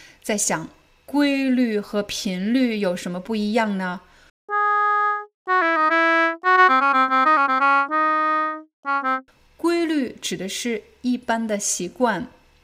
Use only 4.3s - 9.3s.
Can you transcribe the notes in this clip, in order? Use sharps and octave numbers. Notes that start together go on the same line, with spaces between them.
G#4
F#4
E4
D#4
E4
F#4
F#4
C4
C#4
C4
C4
D#4
C#4
C4
C#4
D#4
C#4
C4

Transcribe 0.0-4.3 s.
在想，规律和频率有什么不一样呢？